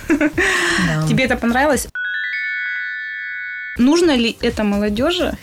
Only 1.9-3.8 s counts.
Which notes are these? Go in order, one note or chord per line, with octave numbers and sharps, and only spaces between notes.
F#6
G#6
A6
B6
A6 C#7
A6 C#7
G#6
B6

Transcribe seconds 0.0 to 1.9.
Да. Тебе это понравилось?